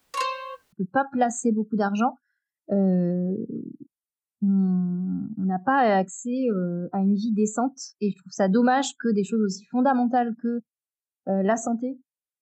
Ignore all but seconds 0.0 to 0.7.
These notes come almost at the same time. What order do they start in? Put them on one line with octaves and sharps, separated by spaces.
C#5 C6 C5